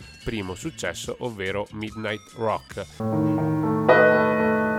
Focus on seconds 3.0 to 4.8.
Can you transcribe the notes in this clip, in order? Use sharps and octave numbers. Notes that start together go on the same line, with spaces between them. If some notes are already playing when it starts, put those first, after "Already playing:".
Already playing: A2
D#3
D#3
A3
A3 B4 D#5
A3
A3